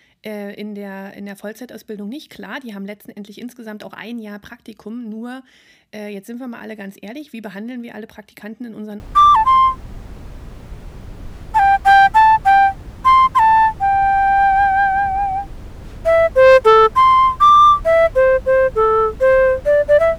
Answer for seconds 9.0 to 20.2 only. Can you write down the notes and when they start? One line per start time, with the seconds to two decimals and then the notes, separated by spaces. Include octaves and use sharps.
9.16 D6
9.35 A5
9.46 C6
11.55 A5
11.59 G5
11.85 G5
12.15 A5
12.45 G5
13.05 C6
13.35 C6
13.39 A5
13.81 G5
16.05 E5
16.36 C5
16.65 A4
16.96 C6
17.41 D6
17.85 E5
18.15 C5
18.46 C5
18.76 A4
19.21 C5
19.66 D5
19.88 D5
20.00 E5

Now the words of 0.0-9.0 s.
äh, in, der, in der Vollzeitausbildung nicht. Klar, die haben letztendlich insgesamt auch ein Jahr Praktikum. Nur, äh, jetzt sind wir mal alle ganz ehrlich, wie behandeln wir alle Praktikanten in unseren